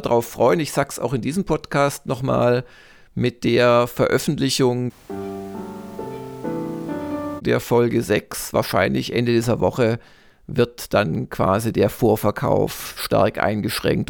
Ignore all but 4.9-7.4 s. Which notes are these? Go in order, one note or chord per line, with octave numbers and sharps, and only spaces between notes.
G2 G4
F#3 A3
C3 A4
E3 A3 B3 D4 B4
F#2 D4 D5
D4 D5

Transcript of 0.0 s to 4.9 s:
drauf freuen. Ich sag's auch in diesem Podcast nochmal mit der Veröffentlichung